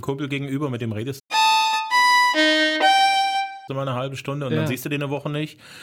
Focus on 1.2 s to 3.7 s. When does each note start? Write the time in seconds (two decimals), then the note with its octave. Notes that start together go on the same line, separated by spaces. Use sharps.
1.32 A5 D#6
1.91 B5
2.36 D#4
2.82 G5